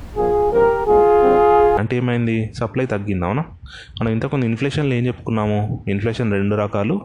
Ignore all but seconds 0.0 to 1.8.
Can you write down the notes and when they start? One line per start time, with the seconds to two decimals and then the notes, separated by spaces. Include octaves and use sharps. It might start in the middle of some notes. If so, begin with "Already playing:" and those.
0.16 A#1 A#2 F3 A#3 F4 G#4
0.51 A#1 G#2 F3 C4 G4 A#4
0.86 C2 A#2 G#3 F4 G#4
1.22 D#2 D3 G3 C4